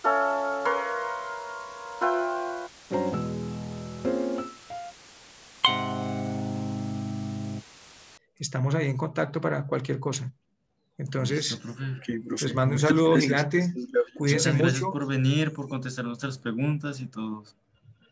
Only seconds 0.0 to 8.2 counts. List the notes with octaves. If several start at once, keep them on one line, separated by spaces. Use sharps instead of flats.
C#4 A4 E5 F5
A#4 B4 C#5 C6
F4 B4 E5 G5
G2 F#3 C#4 C5 A#5
E2 B2 G#3 E6
A#3 C4 C#4 F4 G#4 C5
E6
F5
G#2 C3 F#5 C6